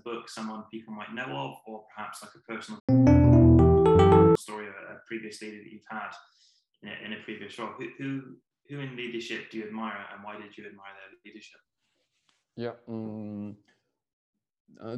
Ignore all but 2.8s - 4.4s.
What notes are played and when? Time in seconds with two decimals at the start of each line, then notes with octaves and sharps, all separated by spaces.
2.89 B2 C4
3.07 E2 D4
3.24 B2
3.33 E4
3.42 E2
3.59 E3 G4
3.77 E3
3.86 A4
3.95 F#2 G4
4.12 E3 A4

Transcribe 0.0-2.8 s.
book, someone people might know of, or perhaps like a personal